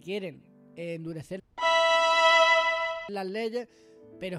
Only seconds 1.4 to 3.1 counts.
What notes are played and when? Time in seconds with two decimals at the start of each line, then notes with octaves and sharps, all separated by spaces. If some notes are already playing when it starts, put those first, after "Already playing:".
1.60 E5 B5